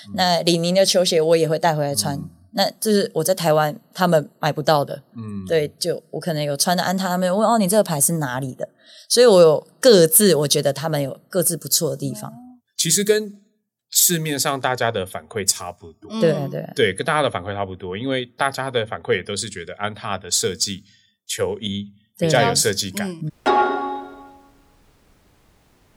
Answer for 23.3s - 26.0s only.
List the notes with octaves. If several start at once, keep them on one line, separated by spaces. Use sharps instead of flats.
C#4 F#4 G#4